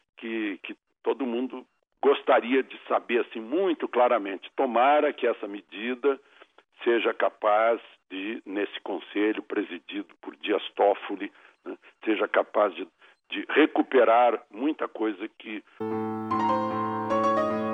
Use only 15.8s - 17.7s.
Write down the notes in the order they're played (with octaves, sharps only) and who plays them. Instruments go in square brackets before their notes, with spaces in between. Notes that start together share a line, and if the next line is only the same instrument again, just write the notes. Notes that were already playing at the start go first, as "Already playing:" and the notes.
Already playing: [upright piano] A2 A4
A2
A2 C6
A#5
C5 C6
A2
A2 C#5 C#6
C#5 C#6
D#5 D#6
A2